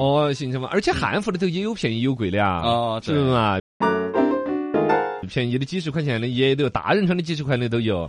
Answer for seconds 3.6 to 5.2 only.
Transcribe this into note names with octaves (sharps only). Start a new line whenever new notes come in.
F#2 A3 A#5 D6 F#6
C4 D4 E4 G4 A#4 C5
C5
D4 F#4
D#3 G#3 A3 D#4 F4
G#4 A#4 C5 F5 F#5 A5